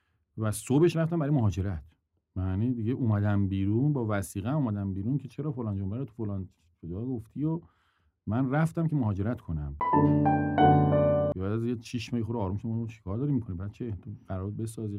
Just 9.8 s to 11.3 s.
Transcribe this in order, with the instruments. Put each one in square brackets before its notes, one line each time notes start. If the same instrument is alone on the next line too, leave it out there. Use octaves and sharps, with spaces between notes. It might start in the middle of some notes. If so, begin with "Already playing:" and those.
[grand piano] B5
F#2 D3 A3 D4 A5
G5
F#2 D3 A3 D4 F#5
D5